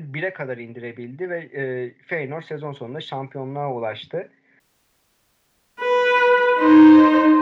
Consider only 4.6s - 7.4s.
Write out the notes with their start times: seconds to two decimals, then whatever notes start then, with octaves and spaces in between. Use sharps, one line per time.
5.81 B4
6.60 D#4 C5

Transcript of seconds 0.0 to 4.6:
1'e kadar indirebildi ve e, Feyenoord sezon sonunda şampiyonluğa ulaştı.